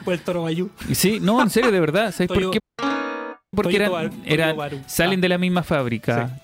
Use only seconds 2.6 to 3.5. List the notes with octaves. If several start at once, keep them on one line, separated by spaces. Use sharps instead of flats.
A#3 B3 C#4 D#4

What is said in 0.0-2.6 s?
O el Toro Bayou. Sí, no, en serio, de verdad. ¿Sabes por qué?